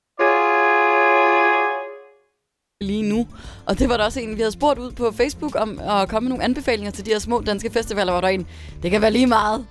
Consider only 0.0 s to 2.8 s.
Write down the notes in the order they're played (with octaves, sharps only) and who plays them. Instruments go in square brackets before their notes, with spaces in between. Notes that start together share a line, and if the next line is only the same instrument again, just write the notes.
[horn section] F4 F#4 G#4 C#5 D5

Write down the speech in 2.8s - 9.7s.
lige nu. Og det var der også en, vi havde spurgt ud på Facebook om at komme med nogle anbefalinger til de her små danske festivaler, hvor der er en, det kan være lige meget.